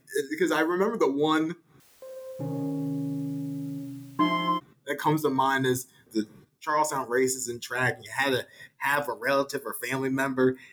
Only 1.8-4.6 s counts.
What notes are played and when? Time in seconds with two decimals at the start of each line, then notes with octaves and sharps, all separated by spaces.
2.02 C5
2.39 C3 D#3 C#4
4.19 F3 D#4 E5 C6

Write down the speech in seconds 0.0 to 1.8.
because I remember the one